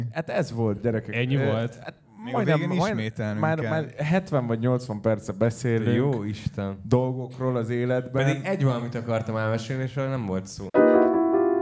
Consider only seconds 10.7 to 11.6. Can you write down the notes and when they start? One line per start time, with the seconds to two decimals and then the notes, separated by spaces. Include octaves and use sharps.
10.74 A#3 D#4 F4 G4 B4 D#5
10.94 E4 F#4
11.13 E4 F#4
11.32 F4 G4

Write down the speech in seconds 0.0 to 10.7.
És, hát ez volt, gyerekek. Ennyi volt? Hát Még a majdnem, végén majdnem, ismételnünk már, kell. már 70 vagy 80 perce beszélünk Jó Isten. dolgokról az életben. Pedig egy valamit akartam elmesélni, és arra nem volt szó.